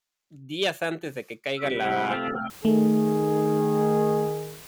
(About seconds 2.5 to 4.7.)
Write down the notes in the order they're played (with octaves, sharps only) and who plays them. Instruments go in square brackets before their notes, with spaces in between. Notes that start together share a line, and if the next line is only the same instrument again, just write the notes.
[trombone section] D#3 G#4 [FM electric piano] A3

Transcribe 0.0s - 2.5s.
días antes de que caiga la,